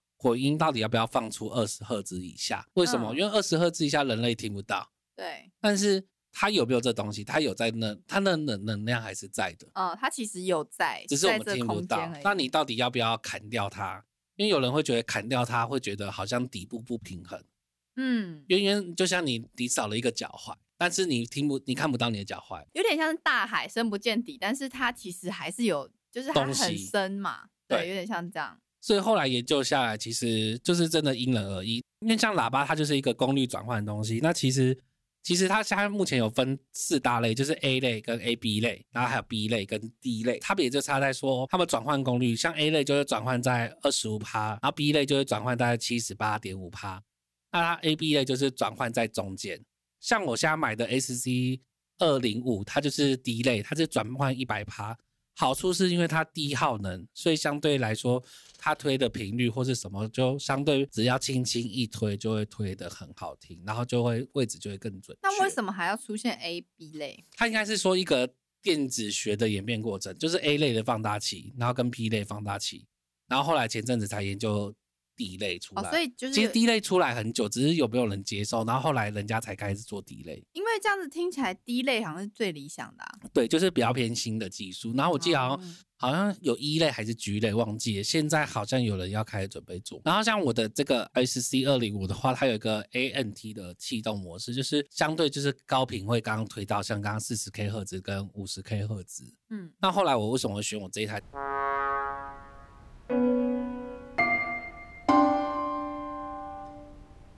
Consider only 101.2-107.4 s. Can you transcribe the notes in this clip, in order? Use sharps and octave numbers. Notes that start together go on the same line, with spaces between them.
C#3
B3 C#4
F5 D6 C7
D4 G5 C6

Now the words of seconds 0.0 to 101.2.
混音到底要不要放出二十赫兹以下？为什么？嗯因为二十赫兹以下人类听不到，对，但是它有没有这东西？它有在那，它的能能量还是在的。哦，它其实有在，只是我们听不到。那你到底要不要砍掉它？因为有人会觉得砍掉它，会觉得好像底部不平衡。嗯，因为就像你你少了一个脚踝，但是你听不你看不到你的脚踝。有点像是大海深不见底，但是它其实还是有，就是它很深嘛，对对，有点像这样。所以后来研究下来，其实就是真的因人而异。因为像喇叭，它就是一个功率转换的东西。那其实 其实它现在目前有分四大类，就是 A 类跟 AB 类，然后还有 B 类跟 D 类，差别就差在说它们转换功率，像 A 类就会转换在二十五趴，然后 B 类就会转换在七十八点五趴，那它 AB 类就是转换在中间。像我现在买的 SC 二零五，它就是 D 类，它是转换一百趴。好处是因为它低耗能，所以相对来说，它推的频率或是什么，就相对只要轻轻一推，就会推得很好听，然后就会位置就会更准确。那为什么还要出现 A、B 类？它应该是说一个电子学的演变过程，就是 A 类的放大器，然后跟 B 类放大器，然后后来前阵子才研究 D 类出来。哦，所以就是其实 D 类出来很久，只是有没有人接受，然后后来人家才开始做 D 类。因为这样子听起来 D 类好像是最理想的、啊。对，就是比较偏新的技术。然后我记得好像、哦好像有一类还是 G 类，忘记了。现在好像有人要开始准备做。然后像我的这个 SC 二零五的话，它有一个 ANT 的气动模式，就是相对就是高频会刚刚推到像刚刚四十 K 赫兹跟五十 K 赫兹。嗯，那后来我为什么会选我这一台？